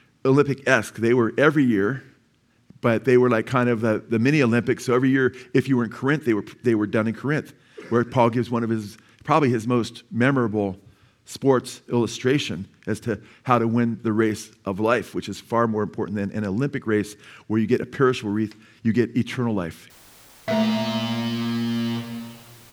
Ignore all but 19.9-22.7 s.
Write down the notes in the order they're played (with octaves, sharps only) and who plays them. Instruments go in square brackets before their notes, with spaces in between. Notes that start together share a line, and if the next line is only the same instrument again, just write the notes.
[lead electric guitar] A#2 A#5 [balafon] A3 E5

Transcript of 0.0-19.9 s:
Olympic esque. They were every year, but they were like kind of the, the mini Olympics. So every year, if you were in Corinth, they were, they were done in Corinth, where Paul gives one of his, probably his most memorable sports illustration as to how to win the race of life, which is far more important than an Olympic race where you get a perishable wreath, you get eternal life.